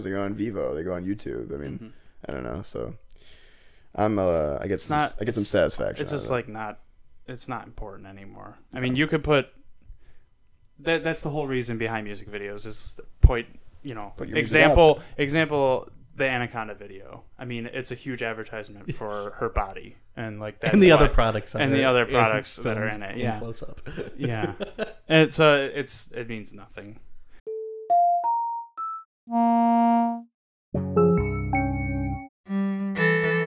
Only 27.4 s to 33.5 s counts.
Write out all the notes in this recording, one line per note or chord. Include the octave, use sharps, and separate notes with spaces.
A4
F5
A#5
E6
A#3
F#2 C#3 F#3
F3 G#4 E6
C2 G2 C#7
C#4 G5 C#7
G3
E3 A4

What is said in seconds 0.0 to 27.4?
They go on Vevo. They go on YouTube. I mean, I don't know. So I'm uh, I get some not- I get some satisfaction. It's just of it. like not. It's not important anymore. I mean, you could put. That that's the whole reason behind music videos is point. You know, example example the Anaconda video. I mean, it's a huge advertisement for her body and like that's and the why- other products and the other products that are in it. Yeah, close up. yeah. it's uh, it's it means nothing.